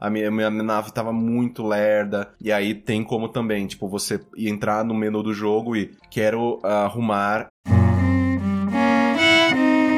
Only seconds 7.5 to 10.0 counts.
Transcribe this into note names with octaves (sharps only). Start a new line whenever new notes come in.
F#2 A#2
C4
G3
A#3 C#4
E4 F#5
C4 D#4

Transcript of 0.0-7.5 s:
A minha, minha nave tava muito lerda. E aí tem como também, tipo, você entrar no menu do jogo e quero arrumar